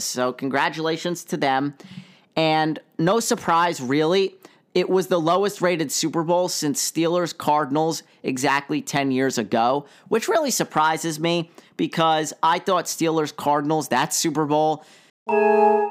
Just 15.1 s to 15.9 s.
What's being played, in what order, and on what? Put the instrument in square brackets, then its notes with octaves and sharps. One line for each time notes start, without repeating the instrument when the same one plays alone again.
[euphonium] A3 [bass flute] G#4 [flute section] G#5 [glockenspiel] A#5